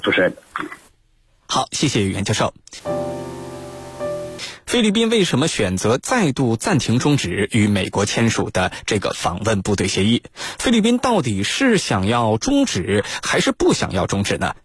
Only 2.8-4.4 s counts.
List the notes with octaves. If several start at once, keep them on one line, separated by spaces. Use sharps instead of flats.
E2 C3 F3 D5
E2 B2 D5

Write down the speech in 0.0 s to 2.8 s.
主持人，好，谢谢袁教授。